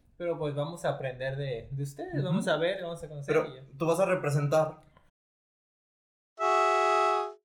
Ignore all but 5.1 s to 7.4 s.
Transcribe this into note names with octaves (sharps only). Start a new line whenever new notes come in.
F#4 G#4 E5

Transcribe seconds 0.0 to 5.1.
Pero pues vamos a aprender de, de ustedes, Ujú. vamos a ver, vamos a conocer. Pero ya. tú vas a representar